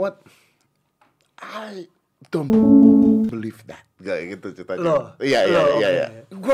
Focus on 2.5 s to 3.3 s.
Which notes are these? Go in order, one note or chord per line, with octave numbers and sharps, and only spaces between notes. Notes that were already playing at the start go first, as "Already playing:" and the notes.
Already playing: A3
C#4
A3
A3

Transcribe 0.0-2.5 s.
what? I don't